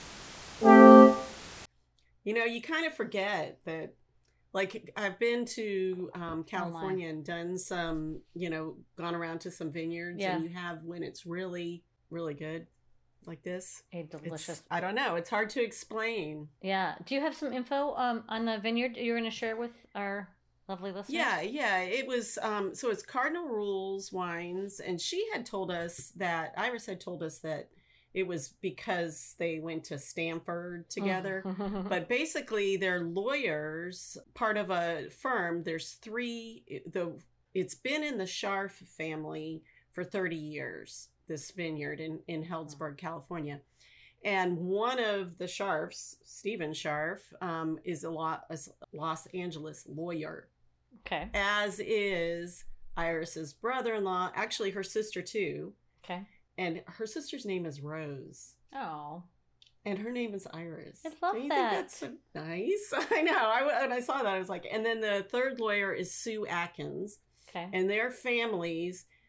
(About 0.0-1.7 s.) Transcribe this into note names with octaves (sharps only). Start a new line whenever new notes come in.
A3 C4 G4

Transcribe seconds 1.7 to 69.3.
You know, you kind of forget that. Like I've been to Oh, um, California and done some, you know, gone around to some vineyards, Yeah. and you have when it's really, really good, like this. A It's, delicious. I don't know. It's hard to explain. Yeah. Do you have some info um, on the vineyard you're going to share with our lovely listeners? Yeah, yeah. It was um so it's Cardinal Rules Wines and she had told us that Iris had told us that it was because they went to Stanford together. Mm. But basically they're lawyers, part of a firm. There's three the it's been in the Scharf family for 30 years, this vineyard in, in Healdsburg, California. And one of the Scharfs, Stephen Scharf, um, is a Lo- a Los Angeles lawyer okay. as is Iris's brother-in-law, actually her sister too, Okay. and her sister's name is Rose, Oh. and her name is Iris. I love Don't you that. Think that's so nice. I know. I when I saw that, I was like, and then the third lawyer is Sue Atkins, Okay. and their families